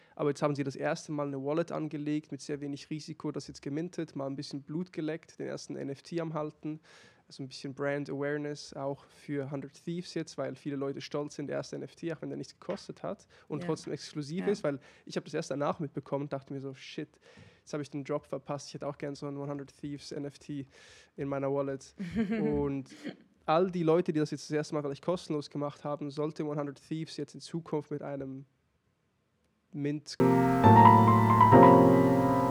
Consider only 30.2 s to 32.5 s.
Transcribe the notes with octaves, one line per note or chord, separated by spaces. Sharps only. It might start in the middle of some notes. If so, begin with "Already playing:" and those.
Already playing: C3 F3 A#3
A2 F#3 A#3 A5
A#5
B5
C6
C6
B5
C3 F3 A#3 C#4 A#5
B5